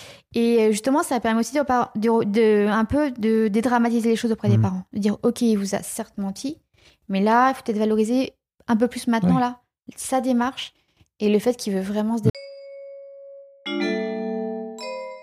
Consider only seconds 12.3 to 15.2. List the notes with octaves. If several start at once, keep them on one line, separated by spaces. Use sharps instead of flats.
C#5
G#3 D4 F4 D5
G3 A#3 A4 E5 G5
C5 D#5 B5